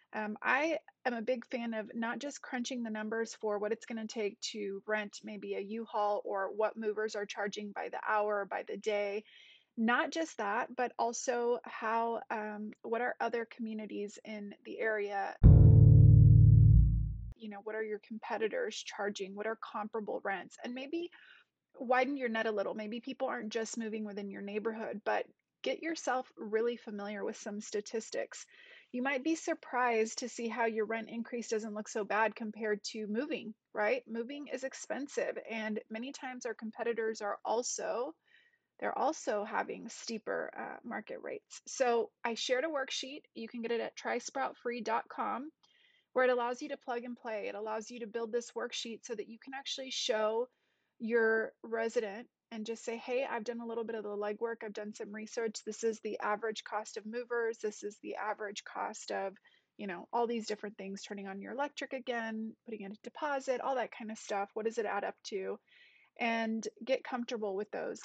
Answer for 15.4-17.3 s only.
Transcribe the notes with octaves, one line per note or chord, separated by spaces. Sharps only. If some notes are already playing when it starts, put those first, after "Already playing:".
A1 F2 D3